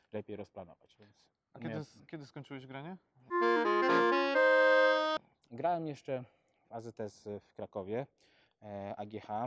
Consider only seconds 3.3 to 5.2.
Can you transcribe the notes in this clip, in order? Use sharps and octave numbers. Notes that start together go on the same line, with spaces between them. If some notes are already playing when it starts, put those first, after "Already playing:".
Already playing: F4
A#3
D#4
G#3 F4
C4
C#3 F3 A#3
C#4
D#4 C5